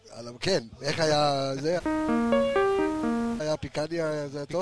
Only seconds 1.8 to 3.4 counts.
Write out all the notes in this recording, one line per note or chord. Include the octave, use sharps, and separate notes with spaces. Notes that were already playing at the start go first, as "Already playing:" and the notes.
D#4
A#3
C#5
G4
D#4
A#3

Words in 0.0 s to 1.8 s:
על- כן, איך היה זה?